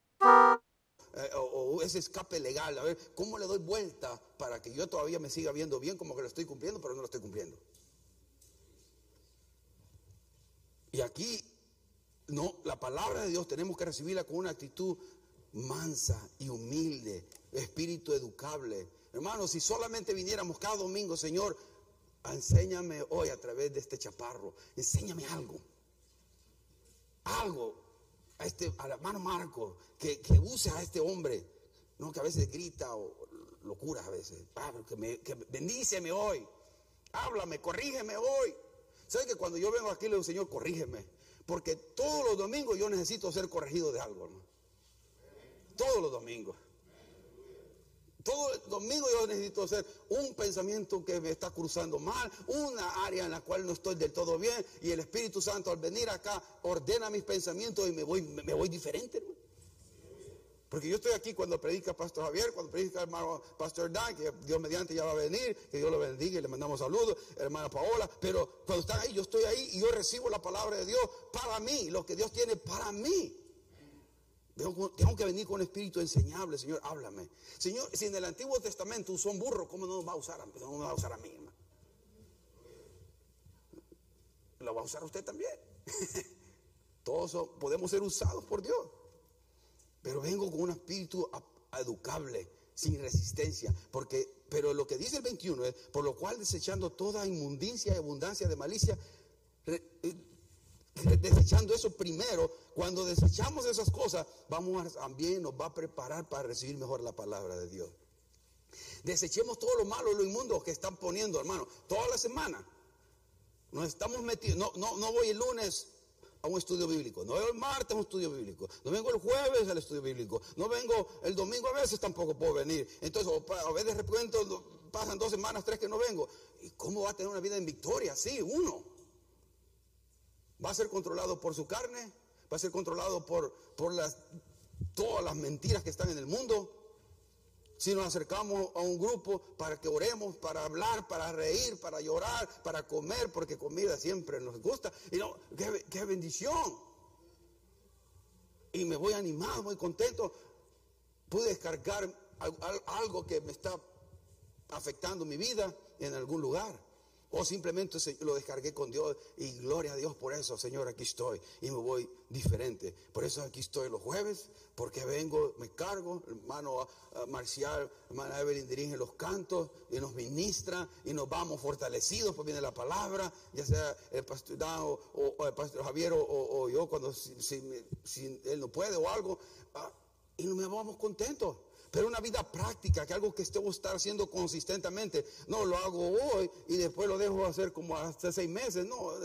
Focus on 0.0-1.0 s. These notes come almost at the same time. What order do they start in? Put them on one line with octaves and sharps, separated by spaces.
G4 B3 A#4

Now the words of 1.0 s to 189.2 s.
Eh, o, ese escape legal, a ver, ¿cómo le doy vuelta para que yo todavía me siga viendo bien como que lo estoy cumpliendo, pero no lo estoy cumpliendo? Y aquí, no, la palabra de Dios tenemos que recibirla con una actitud mansa y humilde, espíritu educable. Hermanos, si solamente viniéramos cada domingo, Señor, enséñame hoy a través de este chaparro, enséñame algo algo a este, al hermano Marco, que, use a este hombre, no que a veces grita o locuras a veces, ah, que, me, bendíceme hoy, háblame, corrígeme hoy. ¿Sabe que cuando yo vengo aquí le digo, Señor, corrígeme? Porque todos los domingos yo necesito ser corregido de algo, Todos los domingos. Todo el domingo yo necesito hacer un pensamiento que me está cruzando mal, una área en la cual no estoy del todo bien, y el Espíritu Santo al venir acá ordena mis pensamientos y me voy, me voy diferente, Porque yo estoy aquí cuando predica Pastor Javier, cuando predica hermano Pastor Dan, que Dios mediante ya va a venir, que Dios lo bendiga y le mandamos saludos, hermana Paola. Pero cuando están ahí, yo estoy ahí y yo recibo la palabra de Dios para mí, lo que Dios tiene para mí. Tengo, que venir con espíritu enseñable, Señor, háblame. Señor, si en el Antiguo Testamento usó un burro, ¿cómo no nos va a usar, no me va a, usar a mí? Hermano? Lo va a usar usted también. Todos podemos ser usados por Dios. Pero vengo con un espíritu educable, sin resistencia. Porque, pero lo que dice el 21 es, por lo cual desechando toda inmundicia y abundancia de malicia, eh, desechando eso primero, cuando desechamos esas cosas, vamos a, también nos va a preparar para recibir mejor la palabra de Dios. Desechemos todo lo malo, lo inmundo que están poniendo, hermano, toda la semana. Nos estamos metiendo, no, no, no voy el lunes a un estudio bíblico, no vengo el martes a un estudio bíblico, no vengo el jueves al estudio bíblico, no vengo el domingo a veces tampoco puedo venir. Entonces, a veces de repente pasan dos semanas, tres que no vengo. ¿Y cómo va a tener una vida en victoria? Sí, uno. Va a ser controlado por su carne, va a ser controlado por, por las, todas las mentiras que están en el mundo. Si nos acercamos a un grupo para que oremos, para hablar, para reír, para llorar, para comer, porque comida siempre nos gusta. Y no, qué, bendición. Y me voy animado, muy contento. Pude descargar algo que me está afectando mi vida en algún lugar. O simplemente lo descargué con Dios y gloria a Dios por eso, Señor, aquí estoy y me voy diferente. Por eso aquí estoy los jueves, porque vengo, me cargo, hermano Marcial, hermana Evelyn dirige los cantos y nos ministra y nos vamos fortalecidos, pues viene la palabra, ya sea el pastor Dan o, el pastor Javier o, yo cuando él no puede o algo, ah, y nos vamos contentos. Pero una vida práctica, que algo que estemos estar haciendo consistentemente. No, lo hago hoy y después lo dejo hacer como hasta seis meses. No,